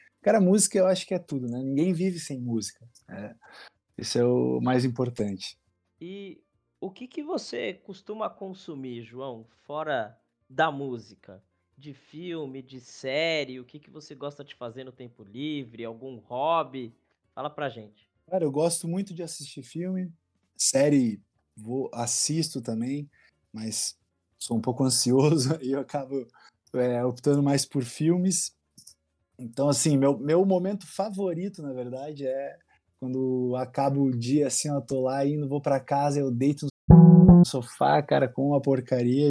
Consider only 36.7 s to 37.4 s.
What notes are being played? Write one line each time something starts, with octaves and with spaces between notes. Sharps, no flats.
E3 F#3
F3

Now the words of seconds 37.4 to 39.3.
sofá, cara, com uma porcaria